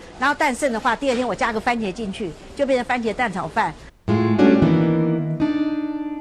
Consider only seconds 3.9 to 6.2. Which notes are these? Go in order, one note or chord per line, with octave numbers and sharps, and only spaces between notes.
A2 G#3 F4
G3 A3 C#4 D4 F#4
D#3 E3 A#3 B3 D4
D4 D#4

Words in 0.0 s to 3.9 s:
然后蛋剩的话，第二天我加个番茄进去，就变成番茄蛋炒饭。